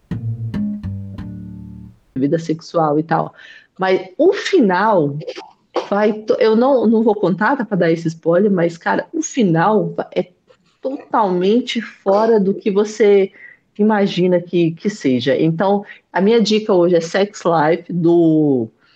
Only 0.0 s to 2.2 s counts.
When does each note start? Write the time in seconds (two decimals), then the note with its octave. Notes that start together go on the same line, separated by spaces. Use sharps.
0.11 A1 A#2
0.54 G#3 C#4
0.83 G2
1.18 D1 D4